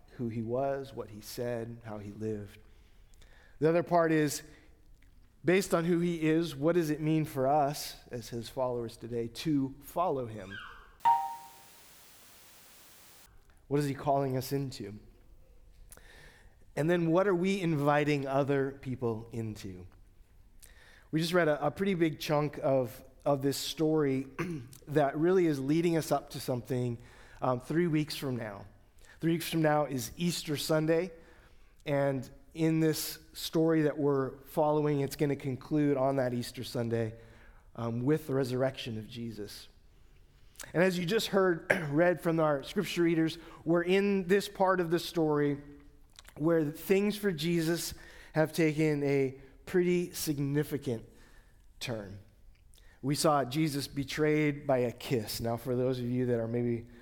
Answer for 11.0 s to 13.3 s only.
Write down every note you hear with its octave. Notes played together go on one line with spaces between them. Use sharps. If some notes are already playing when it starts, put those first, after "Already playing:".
G5 A#5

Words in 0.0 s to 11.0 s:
who he was, what he said, how he lived? The other part is, based on who he is, what does it mean for us as his followers today to follow him?